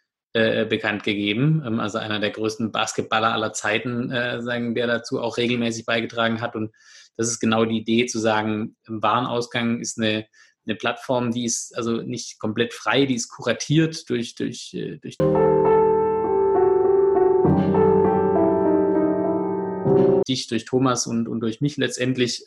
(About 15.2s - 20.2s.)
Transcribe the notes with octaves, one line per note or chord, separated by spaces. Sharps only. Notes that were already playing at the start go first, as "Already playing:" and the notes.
Already playing: D#2 D#3 G3 C5
A4
A4
G4
F#4
G4
F#4
F#2 D#3 G3 G4
A4
G4
E4
D#4
D#4
E4
C2 C3 F#3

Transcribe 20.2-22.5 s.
dich, durch Thomas und, und durch mich letztendlich.